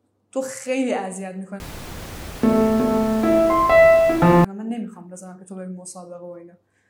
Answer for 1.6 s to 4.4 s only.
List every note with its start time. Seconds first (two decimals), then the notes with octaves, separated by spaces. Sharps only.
2.43 A3
2.80 A3
3.23 E4
3.50 C6
3.69 E5
4.09 E4
4.22 F3